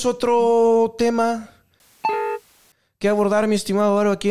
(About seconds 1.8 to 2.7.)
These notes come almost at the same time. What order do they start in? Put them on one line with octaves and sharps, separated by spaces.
A5 G#4 A#4